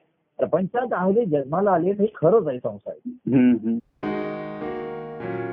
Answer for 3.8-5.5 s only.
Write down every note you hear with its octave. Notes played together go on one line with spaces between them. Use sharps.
D#3 G#3 D#4 F#4
D#3 A#3 F#4
A#2 F#3 C#4